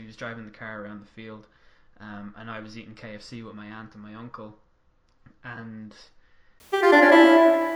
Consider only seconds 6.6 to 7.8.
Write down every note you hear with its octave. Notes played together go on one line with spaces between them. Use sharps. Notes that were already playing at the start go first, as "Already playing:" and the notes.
G4
F4
D4
C#4
E4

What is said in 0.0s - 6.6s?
was driving the car around the field. Um, and I was eating KFC with my aunt and my uncle. And